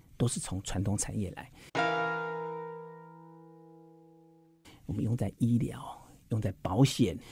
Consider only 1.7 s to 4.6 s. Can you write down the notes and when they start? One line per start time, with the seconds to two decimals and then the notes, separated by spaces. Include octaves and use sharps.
1.75 E3 A#4 F5